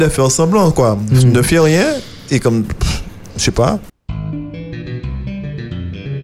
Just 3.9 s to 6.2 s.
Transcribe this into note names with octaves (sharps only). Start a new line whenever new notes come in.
G#1
D4
E3
A#2
B2
C2
G3
D3
A#2
F2
G2
C#3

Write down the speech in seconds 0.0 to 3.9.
de faire semblant, quoi. Tu ne fais rien, et comme. pff, Je sais pas.